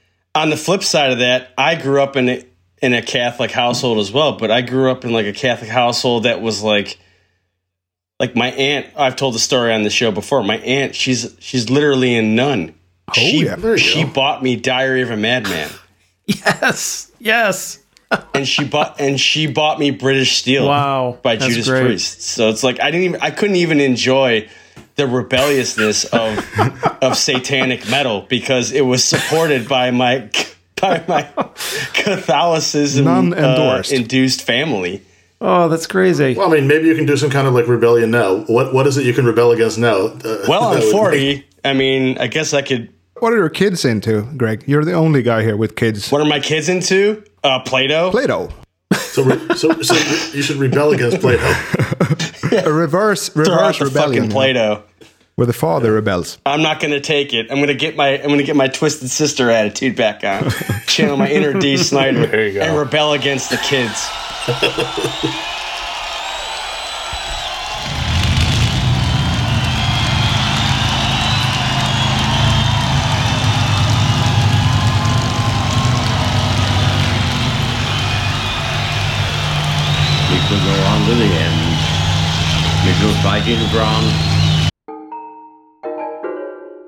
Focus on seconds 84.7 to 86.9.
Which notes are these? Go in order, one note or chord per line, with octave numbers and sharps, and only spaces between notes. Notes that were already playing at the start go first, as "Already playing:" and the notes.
D#4 A4 G5
A#5
D#4 F4 A#4 D#5 G5
D5 G#5 A5
D#4 F4 F#4 G#4 B4 C5
C#5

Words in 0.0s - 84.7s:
On the flip side of that, I grew up in in a Catholic household as well, but I grew up in like a Catholic household that was like like my aunt. I've told the story on the show before. My aunt, she's she's literally a nun. she yeah. She go. bought me Diary of a Madman. yes, yes. and she bought and she bought me British Steel. Wow, by Judas great. Priest. So it's like I didn't even I couldn't even enjoy the rebelliousness of of satanic metal because it was supported by my by my Catholicism uh, induced family. Oh, that's crazy. Well, I mean, maybe you can do some kind of like rebellion now. What what is it you can rebel against now? Uh, Well, I'm would 40. I mean, I guess I could. what are your kids into, Greg? You're the only guy here with kids. What are my kids into? Uh, Play-Doh. Play-Doh, So, re- so, so you should rebel against Play-Doh. a reverse Throw out reverse the rebellion fucking Play-Doh. where the father rebels. I'm not gonna take it. I'm gonna get my I'm gonna get my twisted sister attitude back on. Channel my inner Dee Snider There you go. and rebel against the kids we could go on to the end. We could fight in France.